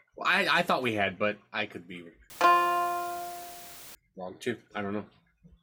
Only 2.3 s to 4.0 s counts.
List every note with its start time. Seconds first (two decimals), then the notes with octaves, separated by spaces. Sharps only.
2.41 F3 F4